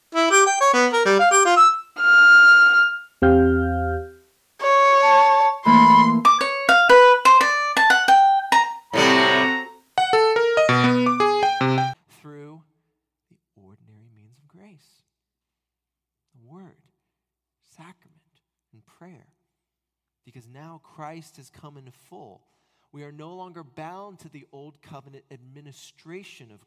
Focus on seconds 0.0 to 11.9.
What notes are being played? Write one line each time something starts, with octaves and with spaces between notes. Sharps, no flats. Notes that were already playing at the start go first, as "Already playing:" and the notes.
E4
G4
G5
C#5
B3
A#4
G3
F5
G4
F4
E6
F6
E2 C4 G4 F5 F6 G6
C#5
A5
E3 A3 A#3 B5 C6
D6
C#5
F5
B4
C5
D5
A5
F#5
G5
A#5
A2 C3 G3 C4 F#4 A4 A#5
F#5
A4
A#4
D#5
B2
B3
D6
G#4
G5
C3
G5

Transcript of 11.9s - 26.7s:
through the ordinary means of grace the word, sacrament, and prayer. Because now Christ has come in full. We are no longer bound to the old covenant administration of